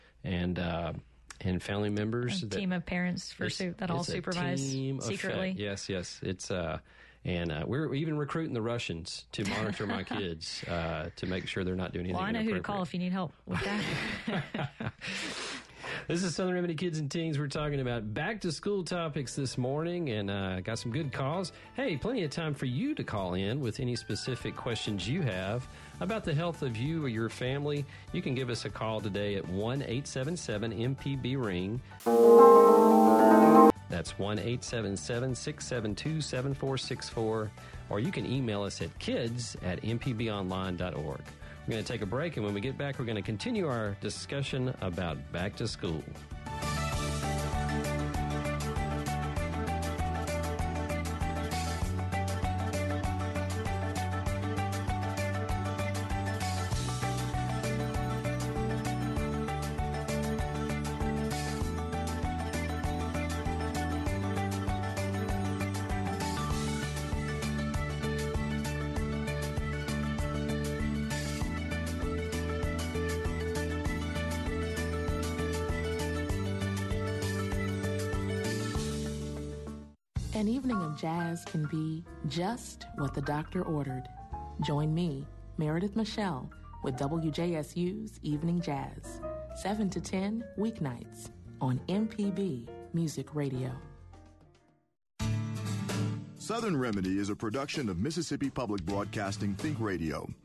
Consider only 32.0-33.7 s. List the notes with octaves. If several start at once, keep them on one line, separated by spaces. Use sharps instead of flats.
A#2
G#3
C4
D#4
A3
G5
A2
C3
D#4
D#3
C4